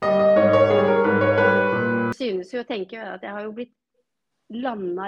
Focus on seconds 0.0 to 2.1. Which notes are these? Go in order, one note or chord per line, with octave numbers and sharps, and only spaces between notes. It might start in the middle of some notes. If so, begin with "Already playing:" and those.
G3 D#5
D#5
G#2 C#5
C#5
G3 G#4
A#4
G#2 B4
C#5
G3 B4
A#2